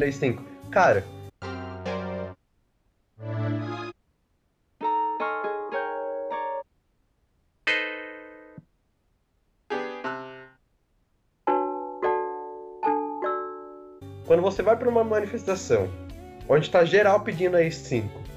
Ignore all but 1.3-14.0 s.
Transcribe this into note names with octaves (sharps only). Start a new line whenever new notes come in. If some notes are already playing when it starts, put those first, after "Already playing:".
F#2 C4 G4 F6
F#3 G3 A#4 C5 D5 G#5
A2 D4 E4
F4 G#5 D#6
D#4 A4 A#5
A4 D#5 G#5 C6 C#6 F6
G#4 D#5
G#4 A#4 C#5 G5 G6
C#5 D5 A#5
D#4 A4 B4 C5 D#5
B3 D4 G4 G#4
C3 A5 E6 F#6
D4 F#4 B4 C#5 G#5 A5
F#4 A4 D5 F#5 A5
D4 A4 G#5 A5
F#4 D5 E6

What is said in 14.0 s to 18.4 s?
quando você vai para uma manifestação onde tá geral pedindo aí 5,